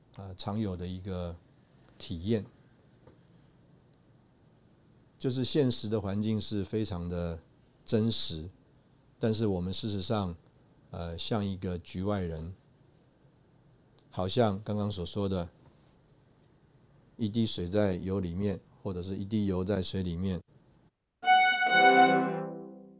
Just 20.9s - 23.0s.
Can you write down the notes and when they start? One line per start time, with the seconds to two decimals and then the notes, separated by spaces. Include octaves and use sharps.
21.25 F#5
21.69 E3 G3 C4 F#5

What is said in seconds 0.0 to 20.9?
啊，常有的一个体验。就是现实的环境是非常的真实，但是我们事实上，呃，像一个局外人，好像刚刚所说的，一滴水在油里面，或者是一滴油在水里面，